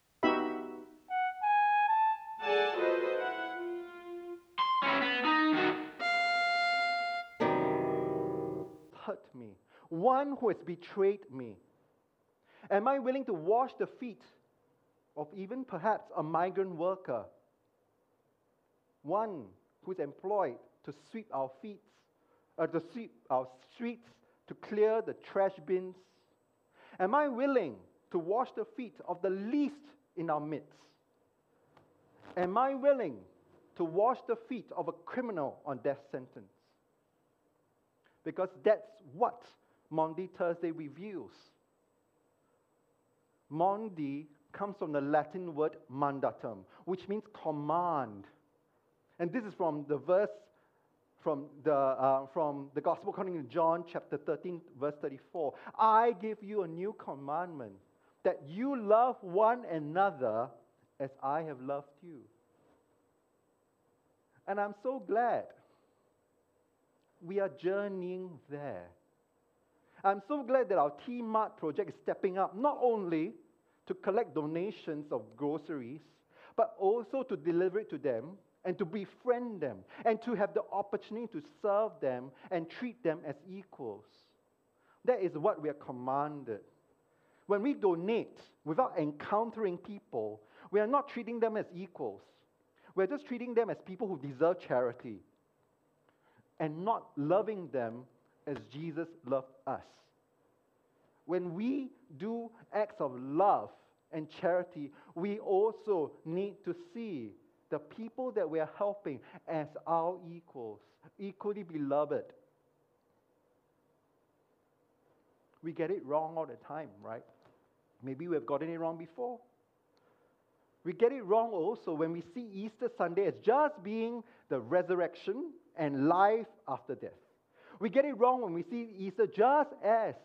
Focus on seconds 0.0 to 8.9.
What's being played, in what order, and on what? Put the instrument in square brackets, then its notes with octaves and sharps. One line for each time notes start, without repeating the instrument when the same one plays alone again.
[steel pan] B3 D#4 F#4 G4 E5 B5
[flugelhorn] F#5
G#5
A5
[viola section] G#4 A4 D5 F#5 G#5 A5
F4 F#4 A4 B4 C5 D#5
E4 F#5
F4
[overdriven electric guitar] C6
C#4 E4
B3
D#4
D#3 F#4
[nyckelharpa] F5
[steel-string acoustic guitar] F#2 C3 D#3 E3 G3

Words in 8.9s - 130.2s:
hurt me, one who has betrayed me? Am I willing to wash the feet of even perhaps a migrant worker, one who is employed to sweep our feet, uh, to sweep our streets, to clear the trash bins? Am I willing to wash the feet of the least in our midst? Am I willing to wash the feet of a criminal on death sentence? Because that's what Maundy Thursday reveals. Maundy comes from the Latin word mandatum, which means command. And this is from the verse from the, uh, from the Gospel according to John chapter 13, verse 34. I give you a new commandment that you love one another as I have loved you. And I'm so glad we are journeying there. I'm so glad that our T Mart project is stepping up not only to collect donations of groceries, but also to deliver it to them and to befriend them and to have the opportunity to serve them and treat them as equals. That is what we are commanded. When we donate without encountering people, we are not treating them as equals. We're just treating them as people who deserve charity and not loving them as Jesus loved us. When we do acts of love and charity, we also need to see the people that we are helping as our equals, equally beloved. We get it wrong all the time, right? Maybe we've gotten it wrong before. We get it wrong also when we see Easter Sunday as just being the resurrection and life after death. We get it wrong when we see Easter just as,